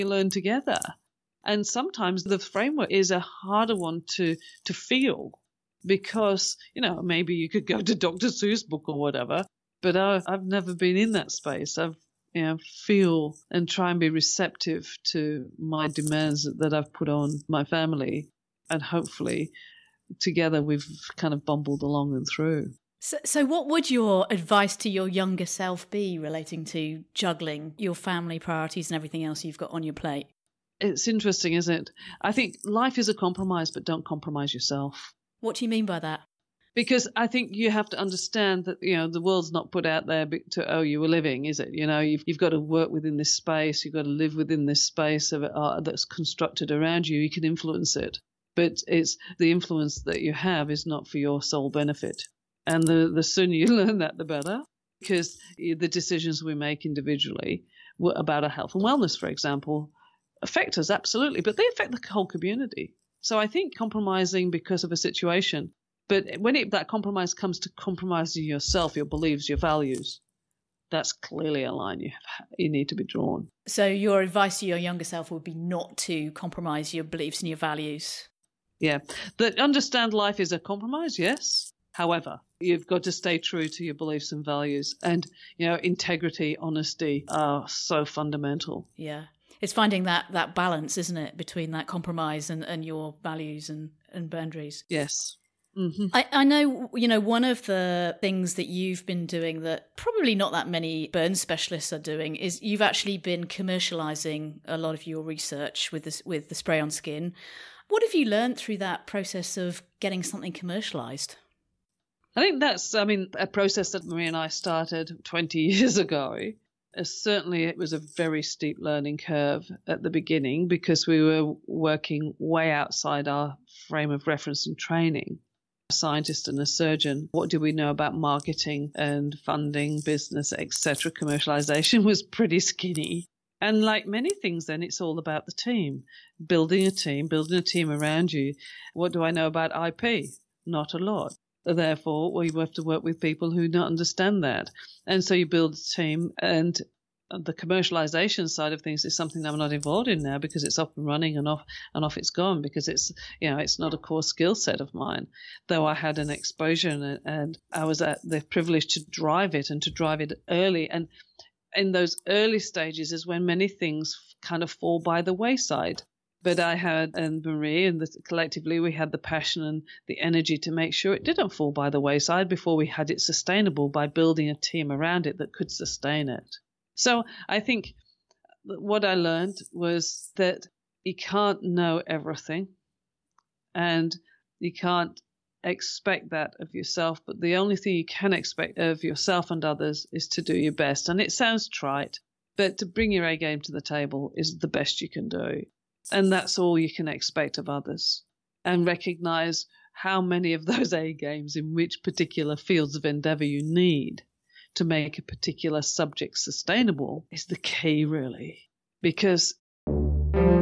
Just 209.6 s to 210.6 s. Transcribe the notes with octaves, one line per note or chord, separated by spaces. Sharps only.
D2
F3 G3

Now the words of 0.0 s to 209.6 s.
learn together. And sometimes the framework is a harder one to, to feel because, you know, maybe you could go to Dr. Seuss book or whatever, but I, I've never been in that space. I've you know, feel and try and be receptive to my demands that I've put on my family. And hopefully, together, we've kind of bumbled along and through. So, so, what would your advice to your younger self be relating to juggling your family priorities and everything else you've got on your plate? It's interesting, isn't it? I think life is a compromise, but don't compromise yourself. What do you mean by that? Because I think you have to understand that you know the world's not put out there to oh you were living, is it? You know you've you've got to work within this space, you've got to live within this space of uh, that's constructed around you. You can influence it, but it's the influence that you have is not for your sole benefit. And the the sooner you learn that, the better, because the decisions we make individually about our health and wellness, for example, affect us absolutely, but they affect the whole community. So I think compromising because of a situation but when it, that compromise comes to compromising yourself, your beliefs, your values, that's clearly a line you have, you need to be drawn. So your advice to your younger self would be not to compromise your beliefs and your values. Yeah, that understand life is a compromise. Yes, however, you've got to stay true to your beliefs and values, and you know integrity, honesty are so fundamental. Yeah, it's finding that that balance, isn't it, between that compromise and, and your values and, and boundaries. Yes. Mm-hmm. I, I know, you know, one of the things that you've been doing that probably not that many burn specialists are doing is you've actually been commercializing a lot of your research with this with the spray on skin. What have you learned through that process of getting something commercialized? I think that's, I mean, a process that Marie and I started 20 years ago. Uh, certainly, it was a very steep learning curve at the beginning because we were working way outside our frame of reference and training scientist and a surgeon, what do we know about marketing and funding, business, etc.? Commercialization was pretty skinny. And like many things, then it's all about the team, building a team, building a team around you. What do I know about IP? Not a lot. Therefore, we have to work with people who don't understand that. And so you build a team and the commercialization side of things is something I'm not involved in now because it's up and running and off and off it's gone because it's you know it's not a core skill set of mine. Though I had an exposure and, and I was at the privilege to drive it and to drive it early and in those early stages is when many things kind of fall by the wayside. But I had and Marie and the, collectively we had the passion and the energy to make sure it didn't fall by the wayside before we had it sustainable by building a team around it that could sustain it. So I think what I learned was that you can't know everything and you can't expect that of yourself, but the only thing you can expect of yourself and others is to do your best. And it sounds trite, but to bring your A game to the table is the best you can do. And that's all you can expect of others. And recognize how many of those A games in which particular fields of endeavor you need to make a particular subject sustainable is the key, really, because